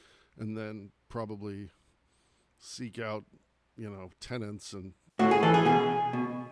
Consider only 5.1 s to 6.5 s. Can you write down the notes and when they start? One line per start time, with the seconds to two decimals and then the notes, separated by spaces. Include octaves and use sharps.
5.19 A2 F#4
5.31 G#4
5.43 E3 A4
5.54 G#4
5.65 B2 G#4
6.13 B2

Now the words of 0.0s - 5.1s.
and then probably seek out, you know, tenants and